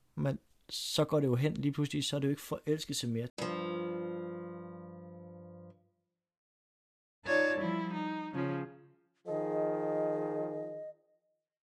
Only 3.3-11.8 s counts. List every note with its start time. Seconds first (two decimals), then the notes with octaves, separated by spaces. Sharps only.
3.38 G2 F3
7.24 D#4 F4 C#5 D5 A5
7.58 F3 G3 E4
7.94 D#4
8.33 C#3 F3 C#4
9.27 D#3 F3 G#4 D#5